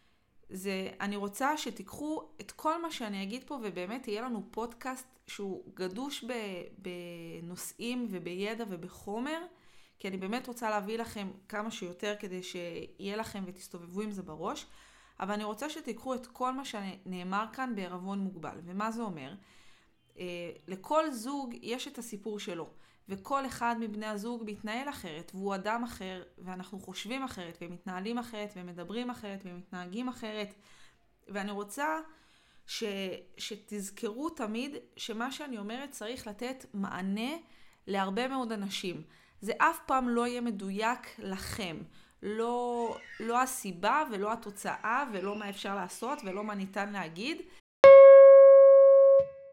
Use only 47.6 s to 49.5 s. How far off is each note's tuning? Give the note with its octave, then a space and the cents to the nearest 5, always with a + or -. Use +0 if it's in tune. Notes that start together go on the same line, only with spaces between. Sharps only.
C#5 -25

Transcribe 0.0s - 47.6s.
זה אני רוצה שתיקחו את כל מה שאני אגיד פה ובאמת יהיה לנו פודקאסט שהוא גדוש בנושאים ובידע ובחומר, כי אני באמת רוצה להביא לכם כמה שיותר כדי שיהיה לכם ותסתובבו עם זה בראש, אבל אני רוצה שתיקחו את כל מה שנאמר כאן בערבון מוגבל. ומה זה אומר? אה, לכל זוג יש את הסיפור שלו, וכל אחד מבני הזוג מתנהל אחרת, והוא אדם אחר, ואנחנו חושבים אחרת, ומתנהלים אחרת, ומדברים אחרת, ומתנהגים אחרת. ואני רוצה ש, שתזכרו תמיד שמה שאני אומרת צריך לתת מענה להרבה מאוד אנשים. זה אף פעם לא יהיה מדויק לכם. לא, לא הסיבה ולא התוצאה ולא מה אפשר לעשות ולא מה ניתן להגיד.